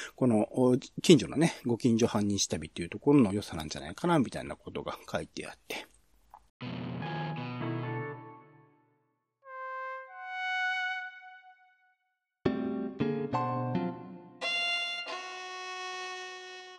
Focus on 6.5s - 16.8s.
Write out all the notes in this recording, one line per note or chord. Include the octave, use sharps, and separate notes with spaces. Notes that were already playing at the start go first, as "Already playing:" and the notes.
F2 B2
D#2 F3 G#5
B2
D#3 A3 E4
D3 A4 C#5
C5
F#5
G3 A3 C4 F#4
D3 A#3 G#4
B2 D4 C5 F#5 A5 C6
F3 F#3 C4 F4
F5
F#4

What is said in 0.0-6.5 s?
この近所のね、ご近所半日旅っていうところの良さなんじゃないかな、みたいなことが書いてあって。